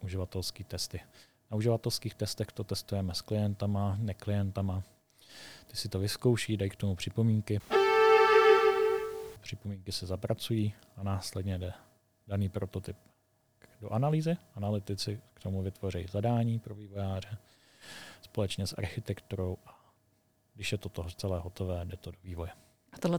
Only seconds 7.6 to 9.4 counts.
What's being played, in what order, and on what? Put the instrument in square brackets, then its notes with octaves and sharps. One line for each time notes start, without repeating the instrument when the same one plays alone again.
[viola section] G4 A4